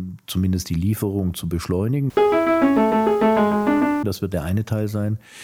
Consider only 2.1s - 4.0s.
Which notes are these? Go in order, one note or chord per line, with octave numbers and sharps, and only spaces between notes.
G#4
E4
E4
C#4
A3
A3
G#4
A3
G#3
G#3
D4
D4